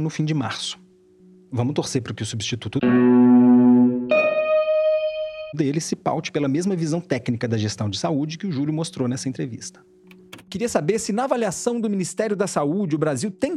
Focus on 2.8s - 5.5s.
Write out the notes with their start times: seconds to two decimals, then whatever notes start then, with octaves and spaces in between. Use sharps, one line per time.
2.83 B2
4.11 D#5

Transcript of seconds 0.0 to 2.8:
no fim de março. Vamos torcer para que o substituto